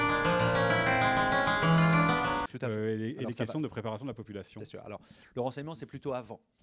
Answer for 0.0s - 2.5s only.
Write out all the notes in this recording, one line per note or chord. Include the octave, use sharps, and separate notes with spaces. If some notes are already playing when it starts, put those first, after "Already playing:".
Already playing: A#2 A#3 D4
G#3
F3
A#2
C#4
E4
C4
G#3
G#3
C#4
G#3
E3
F4
D4
B3
F#3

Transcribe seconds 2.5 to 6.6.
euh, et les, questions de préparation de la population. Bien sûr. Alors le renseignement c'est plutôt avant.